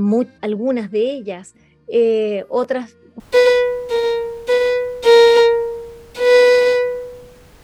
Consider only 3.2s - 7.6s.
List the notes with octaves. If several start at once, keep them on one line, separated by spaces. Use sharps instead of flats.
B4
A#4
B4
A#4
B4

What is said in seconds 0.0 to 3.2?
algunas de ellas, otras